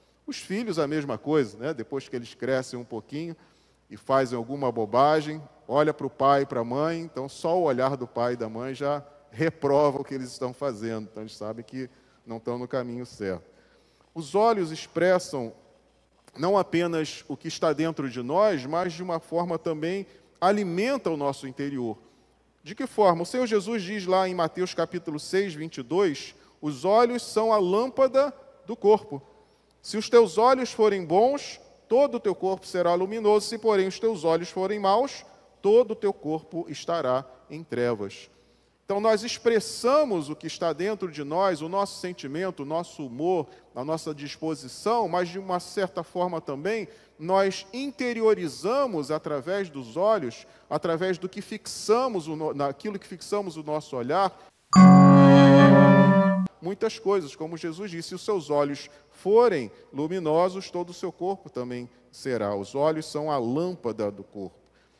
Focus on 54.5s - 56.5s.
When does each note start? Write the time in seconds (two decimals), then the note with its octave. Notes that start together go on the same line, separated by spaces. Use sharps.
54.73 C#3 F#3 D6
55.58 G3 D5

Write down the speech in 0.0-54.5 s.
Os filhos, a mesma coisa, né? depois que eles crescem um pouquinho e fazem alguma bobagem, olha para o pai e para a mãe, então só o olhar do pai e da mãe já reprova o que eles estão fazendo, então eles sabem que não estão no caminho certo. Os olhos expressam não apenas o que está dentro de nós, mas de uma forma também alimenta o nosso interior. De que forma? O Senhor Jesus diz lá em Mateus capítulo 6, 22, os olhos são a lâmpada do corpo. Se os teus olhos forem bons, todo o teu corpo será luminoso, se porém os teus olhos forem maus, todo o teu corpo estará em trevas. Então, nós expressamos o que está dentro de nós, o nosso sentimento, o nosso humor, a nossa disposição, mas de uma certa forma também, nós interiorizamos através dos olhos, através do que fixamos, naquilo que fixamos o nosso olhar,